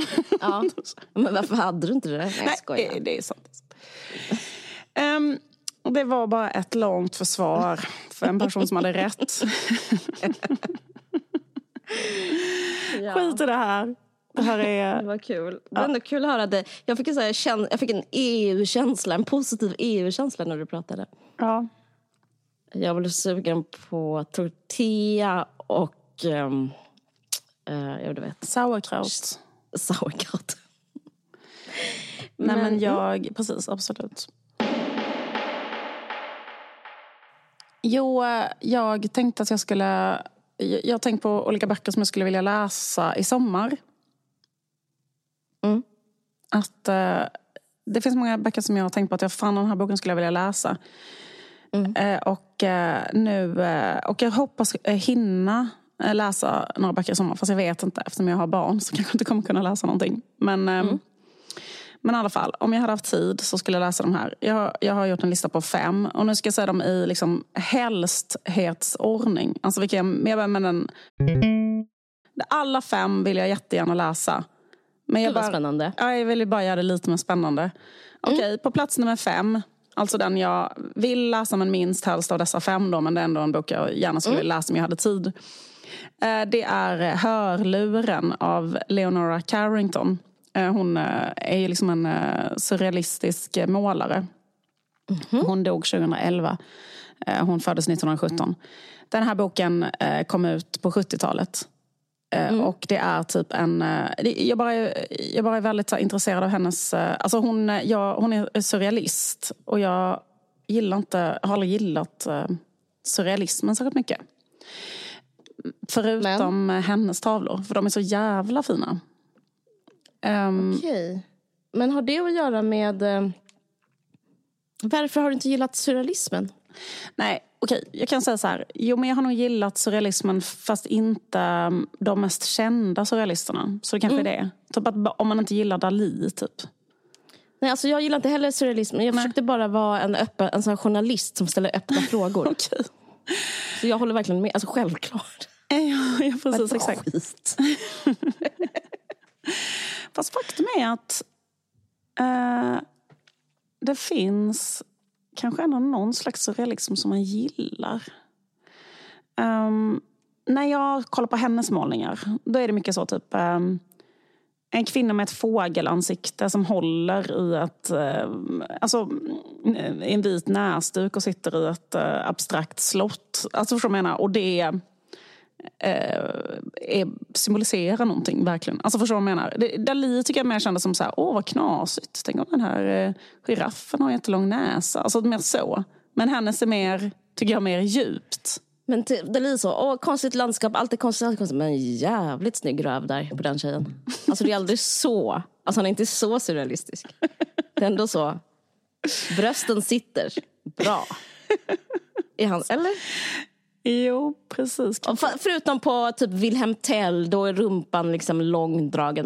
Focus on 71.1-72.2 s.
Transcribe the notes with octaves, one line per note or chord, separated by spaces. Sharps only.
C#3
E3
C3
A3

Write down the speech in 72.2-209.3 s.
alla fem vill jag jättegärna läsa. Men jag Gud, vad bara, spännande. Ja, jag vill ju bara göra det lite mer spännande. Okej, på plats nummer fem. Alltså den jag vill läsa men minst helst av dessa fem då. Men det är ändå en bok jag gärna skulle läsa om jag hade tid. Eh, Det är Hörluren av Leonora Carrington. Eh, Hon eh, är ju liksom en surrealistisk målare. Hon dog 2011. Eh, Hon föddes 1917. Den här boken kom ut på 70-talet. Eh, Och det är typ en... eh, Jag bara, är- jag bara är väldigt intresserad av hennes... eh, Alltså hon, jag, hon är surrealist. Och jag gillar inte, har aldrig gillat surrealismen särskilt mycket. Förutom eh, hennes tavlor, för de är så jävla fina. Ehm, Okej. Men har det att göra med... Varför har du inte gillat surrealismen? Nej, okej, jag kan säga så här. Jo, men jag har nog gillat surrealismen fast inte um, de mest kända surrealisterna. Så det kanske är det. Typ att, om man inte gillar Dalí, typ. Nej, alltså jag gillar inte heller surrealism. Jag Nej. försökte bara vara en, öppen, en sån journalist som ställer öppna frågor. Okej. Så jag håller verkligen med. Alltså självklart. Ja, ja, precis. Exakt. Skit. Fast faktum är att eh, det finns kanske ändå någon slags surrealism som man gillar. Um, när jag kollar på hennes målningar, då är det mycket så typ um, en kvinna med ett fågelansikte som håller i ett, eh, alltså, en vit näsduk och sitter i ett eh, abstrakt slott. Alltså förstår du vad jag menar? Och det eh, symboliserar någonting verkligen. Alltså förstår du vad jag menar? Det- tycker jag mer kändes som så här, åh vad knasigt. Tänk om den här eh, giraffen har jättelång näsa. Alltså mer så. Men hennes är mer, tycker jag, mer djupt. Men till- så, åh, konstigt landskap, allt är konstigt, allt är konstigt. Men jävligt snygg röv där på den tjejen. Alltså det är aldrig så, alltså han är inte så surrealistisk. Det är ändå så, brösten sitter bra. I hans, eller? Jo, precis. Förutom på typ Wilhelm Tell, då är rumpan liksom långdragen.